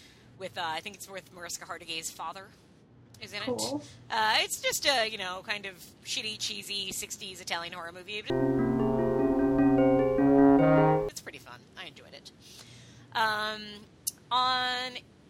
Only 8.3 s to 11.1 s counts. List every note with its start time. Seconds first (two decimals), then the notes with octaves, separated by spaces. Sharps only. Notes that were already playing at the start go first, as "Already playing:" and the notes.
Already playing: C3 F4
8.40 C#4
8.59 A#3
8.80 G#4
8.99 F4
9.19 C#4
9.39 C#4
9.58 C#4
9.78 C5
9.99 G#4
10.18 C#3 C#4
10.39 C#4
10.59 D#3 C5
10.78 G#4